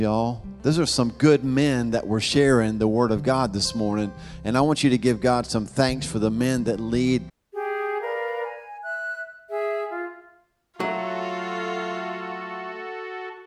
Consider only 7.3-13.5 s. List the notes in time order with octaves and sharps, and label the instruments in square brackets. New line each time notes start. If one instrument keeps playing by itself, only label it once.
[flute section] G4 G#4
A#4 B4 D5 F5
G#5
E5 F#6
G#4 E5
F4
[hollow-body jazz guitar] F#3 [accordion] A3 [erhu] F4 [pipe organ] F#4 A4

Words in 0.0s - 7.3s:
y'all. Those are some good men that were sharing the Word of God this morning. And I want you to give God some thanks for the men that lead